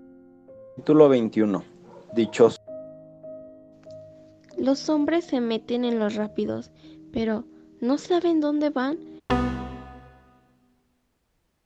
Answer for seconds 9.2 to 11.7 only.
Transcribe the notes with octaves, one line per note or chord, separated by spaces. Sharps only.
C2 C3 B3